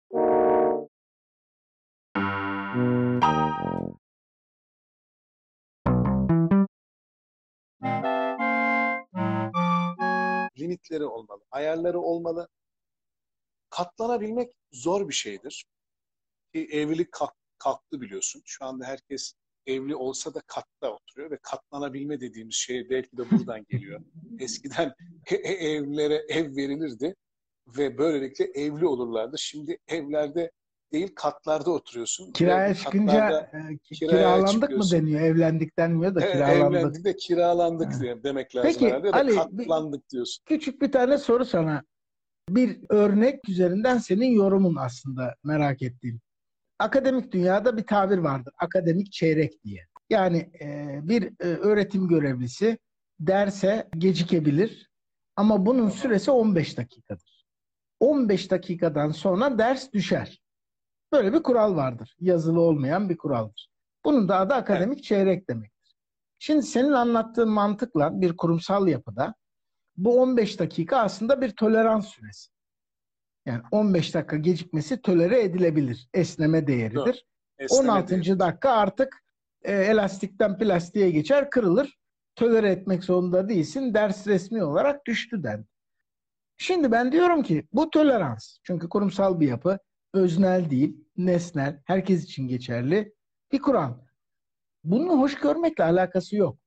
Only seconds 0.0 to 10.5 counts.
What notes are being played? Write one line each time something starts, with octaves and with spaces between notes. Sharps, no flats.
D3 A#3 D#4 F#4
G2
B2
D#2 G5 A#5 D#6
F1
B1
C2
E3
G3
A#2 D#3 G#3 C4
C4 G4 B4 E5 F5 A5
A#3 C#4 C5 F5 C6
A2 F#3 G#3
F3 D6
F#3 A#3 F#4 G#5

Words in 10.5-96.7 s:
Limitleri olmalı, ayarları olmalı. Katlanabilmek zor bir şeydir. Ki evlilik kalk, kalktı biliyorsun. Şu anda herkes evli olsa da katta oturuyor ve katlanabilme dediğimiz şey belki de buradan geliyor. Eskiden evlilere ev verilirdi ve böylelikle evli olurlardı. Şimdi evlerde değil katlarda oturuyorsun. Kiraya çıkınca e, kiralandık mı deniyor? Evlendik denmiyor da kiralandık. Evlendik de kiralandık ha. demek lazım. Peki herhalde. Ali katlandık diyorsun. Küçük bir tane soru sana. Bir örnek üzerinden senin yorumun aslında merak ettiğim. Akademik dünyada bir tabir vardır. Akademik çeyrek diye. Yani e, bir e, öğretim görevlisi derse gecikebilir ama bunun süresi 15 dakikadır. 15 dakikadan sonra ders düşer. Böyle bir kural vardır. Yazılı olmayan bir kuraldır. Bunun da adı akademik evet. çeyrek demektir. Şimdi senin anlattığın mantıkla bir kurumsal yapıda bu 15 dakika aslında bir tolerans süresi. Yani 15 dakika gecikmesi tolere edilebilir. Esneme değeridir. Esneme 16. Değeri. dakika artık e, elastikten plastiğe geçer, kırılır. Tolere etmek zorunda değilsin. Ders resmi olarak düştü dendi. Şimdi ben diyorum ki bu tolerans çünkü kurumsal bir yapı öznel değil, nesnel, herkes için geçerli bir kural. Bunun hoş görmekle alakası yok.